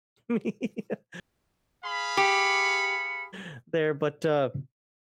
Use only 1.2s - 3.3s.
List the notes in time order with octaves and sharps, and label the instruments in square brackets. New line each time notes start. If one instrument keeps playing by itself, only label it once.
[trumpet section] G#4 F5 B5
[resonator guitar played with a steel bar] G4 [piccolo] C#7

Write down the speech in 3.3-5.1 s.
there. But uh,